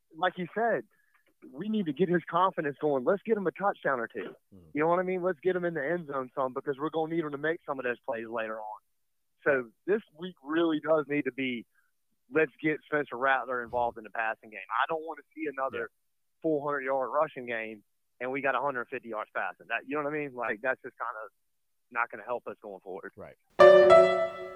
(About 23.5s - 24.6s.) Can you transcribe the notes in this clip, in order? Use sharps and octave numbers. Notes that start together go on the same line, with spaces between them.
F#3 D5
F#3
E5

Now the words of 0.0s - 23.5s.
like you said, we need to get his confidence going. Let's get him a touchdown or 2 mm-hmm. You know what I mean? Let's get him in the end zone some because we're going to need him to make some of those plays later on. So this week really does need to be let's get Spencer Rattler involved in the passing game. I don't want to see another yeah. 400 yard rushing game and we got 150 yards passing. That you know what I mean? Like that's just kind of not going to help us going forward. Right.